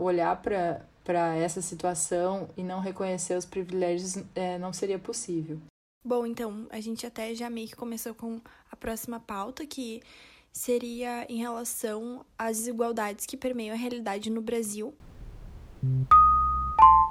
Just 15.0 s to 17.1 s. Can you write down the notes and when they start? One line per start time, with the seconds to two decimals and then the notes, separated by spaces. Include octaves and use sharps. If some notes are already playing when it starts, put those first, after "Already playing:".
15.21 D1
15.83 C3
16.11 C2 D#6
16.79 B1 A5 C6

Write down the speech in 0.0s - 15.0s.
olhar para essa situação e não reconhecer os privilégios é, não seria possível. Bom, então, a gente até já meio que começou com a próxima pauta, que seria em relação às desigualdades que permeiam a realidade no Brasil.